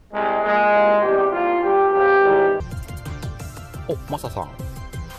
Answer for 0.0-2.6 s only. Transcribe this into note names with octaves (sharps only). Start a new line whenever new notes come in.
C2 C3 G3 G#3
A#1 A#2 F3 G#3
C2 A#2 F3
E2 C3 G3 G4
C2 A#2 F3 F4
G2 G3 G4
C#2 C3 F3 G4
G#1 G#2 E3 G3